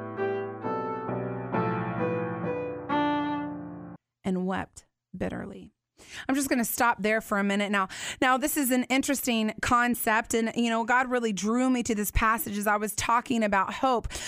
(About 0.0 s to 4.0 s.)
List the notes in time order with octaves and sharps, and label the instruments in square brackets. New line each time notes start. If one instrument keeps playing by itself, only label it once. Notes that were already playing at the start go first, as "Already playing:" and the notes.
Already playing: [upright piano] A2 G3 B3 E4
[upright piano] A2 G3 B3 E4 [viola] G4
[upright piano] B1 B2 G3 C4 [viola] A4
[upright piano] B1 B2 G3 C4
[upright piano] B1 A2 F3 [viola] A4
[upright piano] B1 A2 F3 [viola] B4
[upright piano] F2 D3 F3 [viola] B4
[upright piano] F2 D3 F3 [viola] D4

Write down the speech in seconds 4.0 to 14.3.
and wept bitterly. I'm just going to stop there for a minute now. Now, this is an interesting concept, and you know, God really drew me to this passage as I was talking about hope.